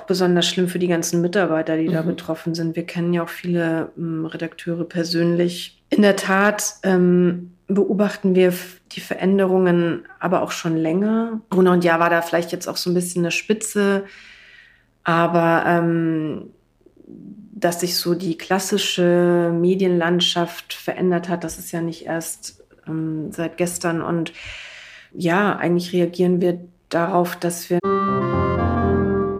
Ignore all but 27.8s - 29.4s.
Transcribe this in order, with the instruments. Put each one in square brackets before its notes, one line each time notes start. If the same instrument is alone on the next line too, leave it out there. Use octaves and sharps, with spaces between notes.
[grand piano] G3 [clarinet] G4
[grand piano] C3
[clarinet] F4
[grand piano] F2
[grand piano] F1 [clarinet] A#3
[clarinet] A#3
[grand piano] G3